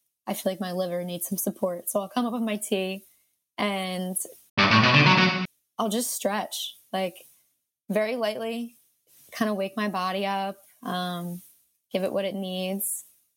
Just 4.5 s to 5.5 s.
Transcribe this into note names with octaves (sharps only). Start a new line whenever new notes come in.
G2
A2
B2
D3
F#3
F#3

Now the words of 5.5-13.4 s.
I'll just stretch like very lightly, kind of wake my body up, um, give it what it needs,